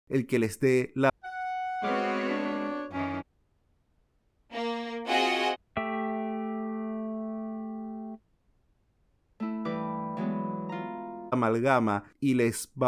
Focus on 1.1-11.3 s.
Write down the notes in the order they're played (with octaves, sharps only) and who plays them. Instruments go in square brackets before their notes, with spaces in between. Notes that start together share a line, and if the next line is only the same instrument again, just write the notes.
[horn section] F#5
[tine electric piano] G#3 D6 F6 [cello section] B3 C4 F#4 [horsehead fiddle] C#5
[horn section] D4
[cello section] F#2 D#3 E3 [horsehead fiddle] C#4
[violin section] A#3
C4 F4 F#4 G#4 D#5 F#5
[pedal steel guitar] A3 G4 E5
[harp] A3 E4
G2 E3 G4 B4 D6
E3 F#3 G#3 B3
F4 A#5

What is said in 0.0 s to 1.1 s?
el que les dé la